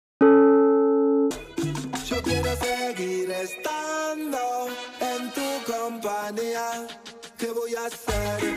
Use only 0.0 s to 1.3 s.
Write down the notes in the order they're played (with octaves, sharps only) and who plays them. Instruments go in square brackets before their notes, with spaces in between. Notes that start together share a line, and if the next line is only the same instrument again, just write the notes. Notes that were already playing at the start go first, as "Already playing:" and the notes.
[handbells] C#4 A4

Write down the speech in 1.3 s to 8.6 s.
Yo quiero seguir en ¿Qué voy a hacer?